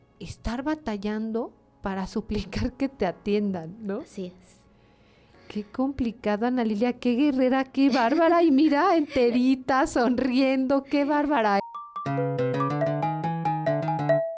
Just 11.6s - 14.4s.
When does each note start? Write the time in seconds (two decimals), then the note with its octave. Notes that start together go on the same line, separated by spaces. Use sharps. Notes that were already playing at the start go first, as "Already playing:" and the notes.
Already playing: A#5
11.75 D6
11.96 D6
12.06 C#3
12.18 B4
12.38 C3 B4
12.54 C#3
12.60 D6
12.70 D3
12.81 E5
12.86 D3
13.03 D#3 G#5
13.24 E3 G#5
13.45 D#3 G#5
13.66 D3 E5
13.82 D#3
13.88 G#5
13.99 D3
14.09 E5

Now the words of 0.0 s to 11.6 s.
estar batallando para suplicar que te atiendan, ¿no? Así es. Qué complicado, Ana Lilia, qué guerrera, qué bárbara. Y mira, enterita, sonriendo, qué bárbara.